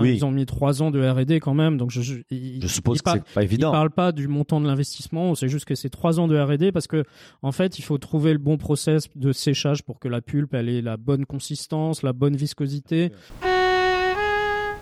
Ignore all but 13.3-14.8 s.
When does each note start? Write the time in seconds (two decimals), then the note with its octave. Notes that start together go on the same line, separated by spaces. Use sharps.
13.44 F#4
14.17 G#4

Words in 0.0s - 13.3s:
Oui. Ils ont mis trois ans de R&D quand même. Donc je je, ils- Je suppose ils que c'est pas Ils évident. parlent pas du montant de l'investissement. C'est juste que c'est trois ans de R&D parce que en fait, il faut trouver le bon process de séchage pour que la pulpe elle ait la bonne consistance, la bonne viscosité